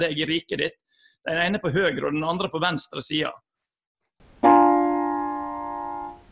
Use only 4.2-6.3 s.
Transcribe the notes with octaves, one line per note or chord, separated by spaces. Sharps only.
D4 F4 F5 G#5 A#5 C6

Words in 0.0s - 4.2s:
deg i riket ditt. Den ene på høyre og den andre på venstre side.